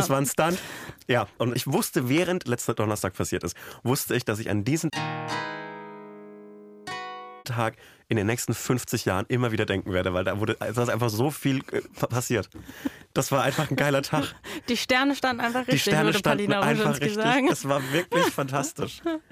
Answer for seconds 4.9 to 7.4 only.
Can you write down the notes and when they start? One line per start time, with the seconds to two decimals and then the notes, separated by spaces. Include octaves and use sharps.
4.93 A#2 D#3 G#5 A#5
5.28 G#3 D#4 E4 B4
6.87 F#4 B4